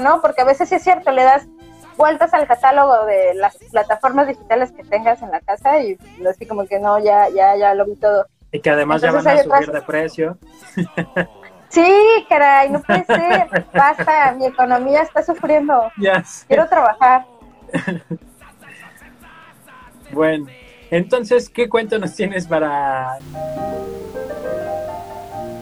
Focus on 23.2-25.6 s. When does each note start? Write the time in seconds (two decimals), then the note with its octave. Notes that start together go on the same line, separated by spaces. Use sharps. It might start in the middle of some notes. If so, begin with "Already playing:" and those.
Already playing: F2 D3
23.34 D#5 G5
23.56 F2 C3 G3 D#5 G5
23.71 G4 A#4
23.86 G4
24.01 A4
24.15 A4 C5
24.29 A#4 D5
24.44 G2 F3 C5 D#5
24.61 F5
24.66 D#5 G5
24.88 F5 A5
25.10 F5 A5
25.31 A#2 F3 D#5 G5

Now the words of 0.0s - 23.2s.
¿no? Porque a veces es cierto, le das vueltas al catálogo de las plataformas digitales que tengas en la casa y así como que no, ya, ya, ya lo vi todo. Y que además ya van a subir de precio. Sí, caray, no puede ser. Basta, mi economía está sufriendo. Quiero trabajar. Bueno, entonces, ¿qué cuento nos tienes para